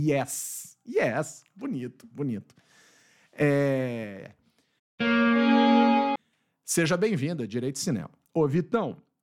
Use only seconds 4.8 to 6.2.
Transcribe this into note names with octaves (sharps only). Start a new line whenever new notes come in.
A#3 C#5
C#4 G#4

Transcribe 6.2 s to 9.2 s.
Seja bem-vinda, Direito e Cinema. Ô, Vitão,